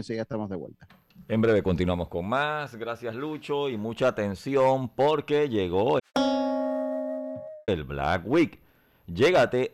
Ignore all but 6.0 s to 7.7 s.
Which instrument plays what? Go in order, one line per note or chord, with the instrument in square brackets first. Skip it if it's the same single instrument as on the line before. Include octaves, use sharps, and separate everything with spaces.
[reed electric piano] C4 [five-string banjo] C#4 [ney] D#5